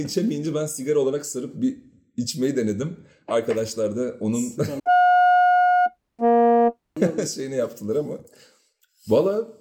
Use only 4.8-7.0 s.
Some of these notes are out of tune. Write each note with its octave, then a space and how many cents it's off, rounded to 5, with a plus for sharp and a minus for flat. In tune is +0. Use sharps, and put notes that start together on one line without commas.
F#5 -45
A#3 +15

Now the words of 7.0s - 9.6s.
şeyini yaptılar ama. Valla